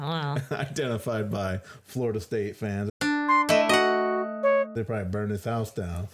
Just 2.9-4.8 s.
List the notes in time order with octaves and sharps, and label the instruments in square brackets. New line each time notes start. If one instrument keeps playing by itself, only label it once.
[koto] D4
[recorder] C6
[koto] A3 E4 [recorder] D#5
[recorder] F#4 [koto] D#5 F#5
[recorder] C#5